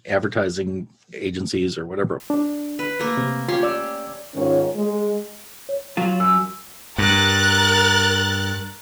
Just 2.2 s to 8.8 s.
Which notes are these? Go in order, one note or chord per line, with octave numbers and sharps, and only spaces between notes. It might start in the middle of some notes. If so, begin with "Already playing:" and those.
D4
B4
A3 A#3
C3
C#4 F4 G4 C6
D5 E6
G#2 D#3 C#4 F4 C#5
G#3
C#5
F#3 F4
F#2 E6
G2 A#4 F#6 A6